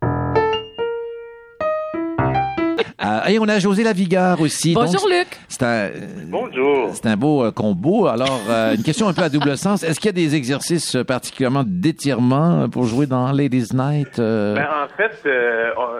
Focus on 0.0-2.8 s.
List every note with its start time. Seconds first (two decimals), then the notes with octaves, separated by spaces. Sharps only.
0.02 E1
0.35 A4
0.53 F7
0.78 A#4
1.61 D#5
1.94 E4
2.18 C2
2.34 G5
2.57 E4